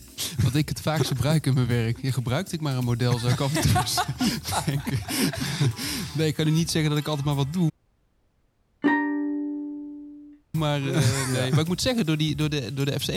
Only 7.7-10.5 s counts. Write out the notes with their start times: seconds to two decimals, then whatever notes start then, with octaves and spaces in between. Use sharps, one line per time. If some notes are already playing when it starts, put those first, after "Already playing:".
8.84 D4 G4 A#5